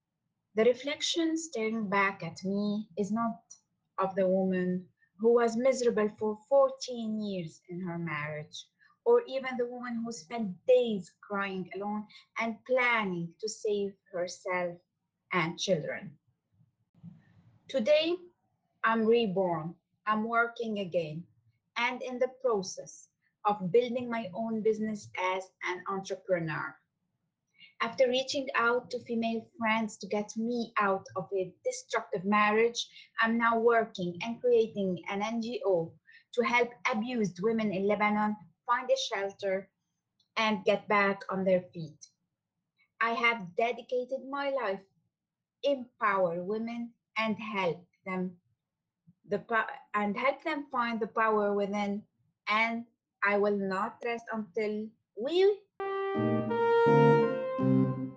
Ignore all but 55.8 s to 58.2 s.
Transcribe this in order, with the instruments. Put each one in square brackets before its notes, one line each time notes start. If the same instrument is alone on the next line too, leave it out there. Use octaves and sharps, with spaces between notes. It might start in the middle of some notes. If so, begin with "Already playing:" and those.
Already playing: [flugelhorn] G4
[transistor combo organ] A#2 A3 D#4
[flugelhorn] A#4
[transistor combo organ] D3 A3 C4 F4
[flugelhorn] C5
[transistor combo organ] C3 G3 C4